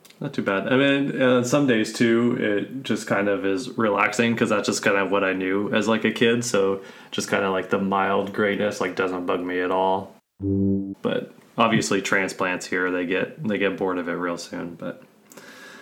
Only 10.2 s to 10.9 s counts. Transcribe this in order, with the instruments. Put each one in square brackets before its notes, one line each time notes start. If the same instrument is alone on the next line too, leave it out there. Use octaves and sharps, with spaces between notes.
[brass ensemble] G2